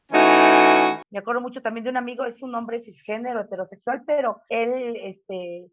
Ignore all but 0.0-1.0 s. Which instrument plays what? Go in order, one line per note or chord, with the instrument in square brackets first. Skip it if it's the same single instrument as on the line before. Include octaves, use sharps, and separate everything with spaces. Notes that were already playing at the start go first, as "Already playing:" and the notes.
[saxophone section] E3 A3 C#4 D#4 F#4